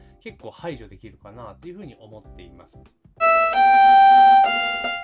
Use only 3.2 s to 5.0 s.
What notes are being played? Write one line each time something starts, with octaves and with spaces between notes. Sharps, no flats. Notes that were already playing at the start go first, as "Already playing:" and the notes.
Already playing: E5
G5
F5